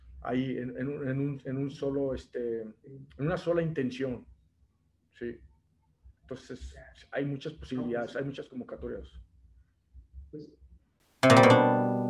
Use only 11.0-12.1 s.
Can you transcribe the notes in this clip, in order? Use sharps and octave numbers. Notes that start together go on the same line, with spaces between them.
C3
A#2
G3
B2
D4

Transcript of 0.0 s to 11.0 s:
ahí en, en, un, en, un, solo, este, en una sola intención. Sí. Entonces, hay muchas posibilidades, hay muchas convocatorias. Pues,